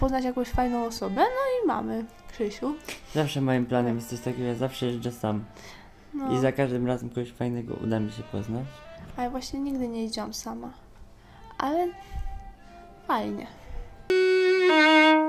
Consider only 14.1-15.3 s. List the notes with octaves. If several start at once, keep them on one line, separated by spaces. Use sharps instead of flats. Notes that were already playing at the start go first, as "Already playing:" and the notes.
Already playing: F#4
D#4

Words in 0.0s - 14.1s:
poznać jakąś fajną osobę. No i mamy Krzysiu. Zawsze moim planem jest coś takiego, ja zawsze jeżdżę sam. No, I za każdym razem kogoś fajnego uda mi się poznać. a ja właśnie nigdy nie jeździłam sama. Ale fajnie.